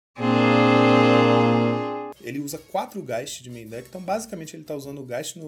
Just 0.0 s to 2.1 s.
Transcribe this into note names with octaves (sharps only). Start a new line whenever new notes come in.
A#2 C4 D4 G#4